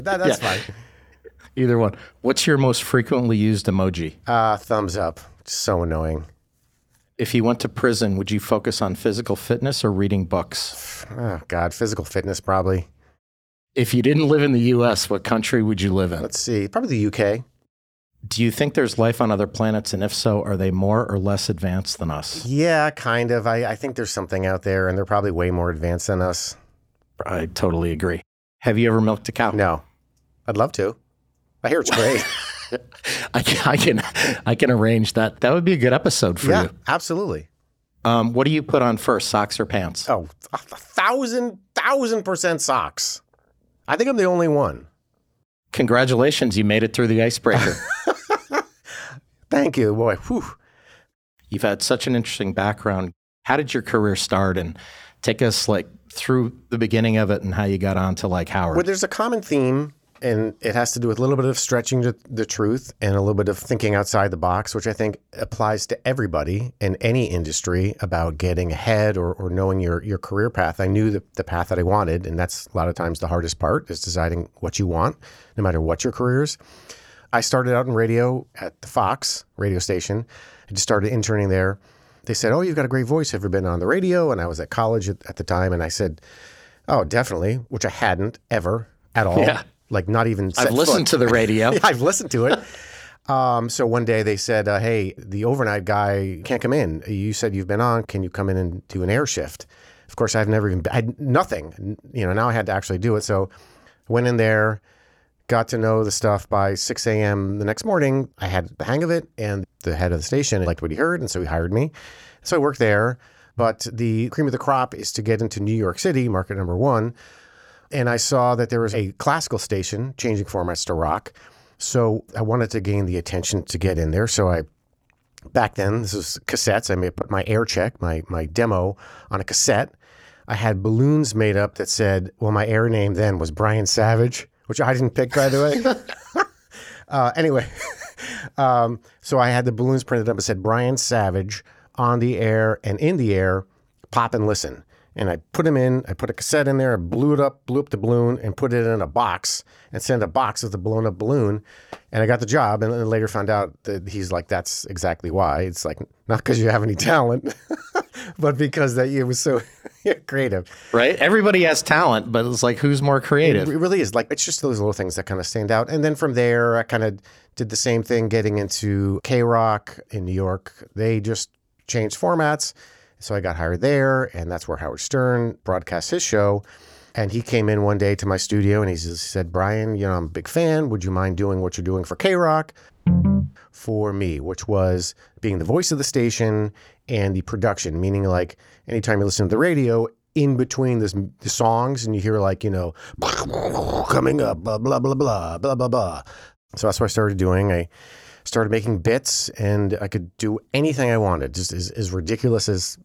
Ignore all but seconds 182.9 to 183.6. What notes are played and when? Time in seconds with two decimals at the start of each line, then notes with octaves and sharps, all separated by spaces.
183.07 F2 C#3 F3
183.25 G3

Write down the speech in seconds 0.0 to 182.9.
That, that's Yeah. fine. Either one. What's your most frequently used emoji? Uh, thumbs up. So annoying. If you went to prison, would you focus on physical fitness or reading books? Oh God, physical fitness probably. If you didn't live in the US, what country would you live in? Let's see, probably the UK. Do you think there's life on other planets? And if so, are they more or less advanced than us? Yeah, kind of. I, I think there's something out there, and they're probably way more advanced than us. I totally agree. Have you ever milked a cow? No, I'd love to. I hear it's great. I can, I can, I can arrange that. That would be a good episode for yeah, you. absolutely. Um, what do you put on first, socks or pants? Oh, a thousand, thousand percent socks. I think I'm the only one. Congratulations, you made it through the icebreaker. Thank you, boy. Whew. You've had such an interesting background. How did your career start? And take us like through the beginning of it and how you got on to like Howard. Well, there's a common theme, and it has to do with a little bit of stretching the, the truth and a little bit of thinking outside the box, which I think applies to everybody in any industry about getting ahead or, or knowing your, your career path. I knew the, the path that I wanted, and that's a lot of times the hardest part is deciding what you want, no matter what your career is. I started out in radio at the Fox radio station. I just started interning there. They said, Oh, you've got a great voice. Have you been on the radio? And I was at college at, at the time. And I said, Oh, definitely, which I hadn't ever at all. Yeah. Like, not even I've listened to the radio. yeah, I've listened to it. Um, so one day they said, uh, "Hey, the overnight guy can't come in. You said you've been on. Can you come in and do an air shift?" Of course, I've never even I had nothing. You know, now I had to actually do it. So went in there, got to know the stuff by 6 a.m. the next morning. I had the hang of it, and the head of the station liked what he heard, and so he hired me. So I worked there. But the cream of the crop is to get into New York City, market number one. And I saw that there was a classical station changing formats to rock. So I wanted to gain the attention to get in there. So I, back then, this was cassettes. I put my air check, my, my demo on a cassette. I had balloons made up that said, well, my air name then was Brian Savage, which I didn't pick, by the way. uh, anyway, um, so I had the balloons printed up and said Brian Savage on the air and in the air, pop and listen. And I put them in, I put a cassette in there, I blew it up, blew up the balloon, and put it in a box and sent a box with the blown up balloon. And I got the job. And then later found out that he's like, that's exactly why. It's like, not because you have any talent, but because that it was so creative. right? Everybody has talent, but it's like who's more creative? It really is like it's just those little things that kind of stand out. And then from there, I kind of did the same thing, getting into K Rock in New York. They just changed formats, so I got hired there, and that's where Howard Stern broadcasts his show. And he came in one day to my studio and he said, Brian, you know, I'm a big fan. Would you mind doing what you're doing for K Rock